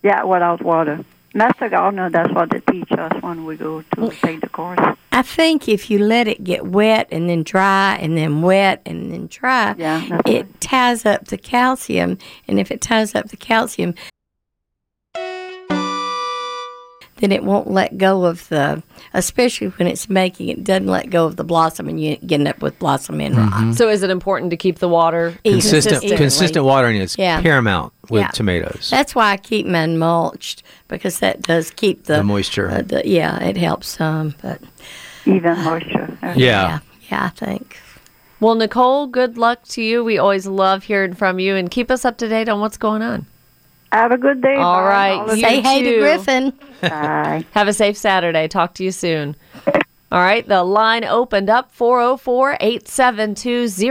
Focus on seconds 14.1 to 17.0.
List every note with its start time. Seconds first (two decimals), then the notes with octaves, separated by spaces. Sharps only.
15.15 F#4 E5
15.70 F#3 D4 B4 D6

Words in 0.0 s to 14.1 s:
Yeah, without water. Master Gardener, that's what they teach us when we go to take the course. I think if you let it get wet and then dry and then wet and then dry, Yeah, it ties up the calcium. And if it ties up the calcium,